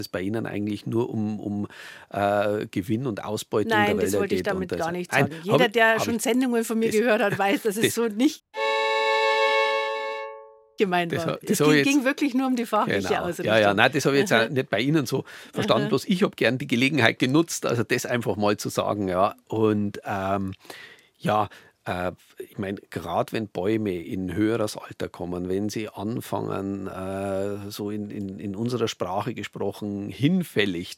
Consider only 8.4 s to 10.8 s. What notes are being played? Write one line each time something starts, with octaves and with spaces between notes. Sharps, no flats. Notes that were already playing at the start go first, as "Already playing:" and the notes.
A4 C#5